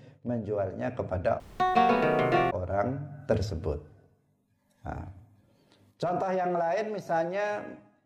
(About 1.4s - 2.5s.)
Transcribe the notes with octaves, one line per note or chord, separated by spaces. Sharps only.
F#4
F#3 A#3 F#4 G4
A3 B3 C#4
D#3
C3
F3 F#4 D5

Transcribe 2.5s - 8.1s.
orang tersebut. Nah. Contoh yang lain misalnya